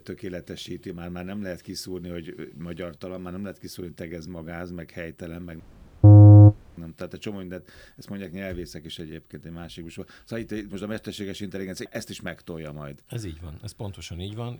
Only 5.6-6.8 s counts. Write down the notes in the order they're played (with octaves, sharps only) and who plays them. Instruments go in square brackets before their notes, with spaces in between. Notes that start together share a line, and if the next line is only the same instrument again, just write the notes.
[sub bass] G#2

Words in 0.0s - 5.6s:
tökéletesíti, már, már nem lehet kiszúrni, hogy magyar talan, már nem lehet kiszúrni, hogy tegez magáz, meg helytelen, meg